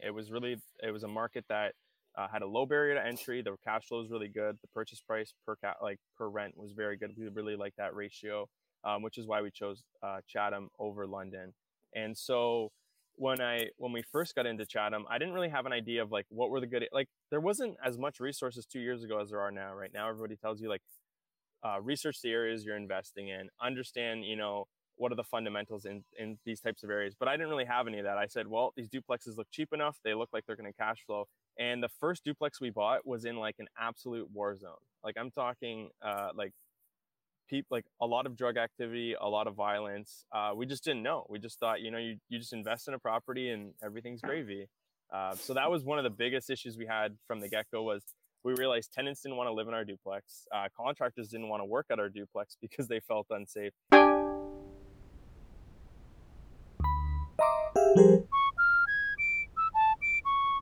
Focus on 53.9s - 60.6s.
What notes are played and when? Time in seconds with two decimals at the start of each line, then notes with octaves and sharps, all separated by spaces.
53.92 D4 G4 G5 G#5
56.80 D2 B5
57.39 D#5 E5 A#5 C6 D6
57.76 G4 G#4 E5 F5
57.95 F3 G3 G4 G#4 A#4 C5
58.32 C#6
58.58 F6
58.87 G#6
59.18 D7
59.57 E6
59.74 A5
60.02 D7
60.25 C#6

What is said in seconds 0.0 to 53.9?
It was really it was a market that uh, had a low barrier to entry. The cash flow was really good. The purchase price per cat like per rent was very good. We really like that ratio, um, which is why we chose uh, Chatham over London. And so when I when we first got into Chatham, I didn't really have an idea of like what were the good like there wasn't as much resources two years ago as there are now. Right now, everybody tells you like uh, research the areas you're investing in, understand you know what are the fundamentals in in these types of areas. But I didn't really have any of that. I said, well, these duplexes look cheap enough. They look like they're going to cash flow. And the first duplex we bought was in like an absolute war zone. Like I'm talking uh, like people like a lot of drug activity, a lot of violence. Uh, we just didn't know. We just thought, you know, you, you just invest in a property and everything's gravy. Uh, so that was one of the biggest issues we had from the get go was we realized tenants didn't want to live in our duplex. Uh, contractors didn't want to work at our duplex because they felt unsafe.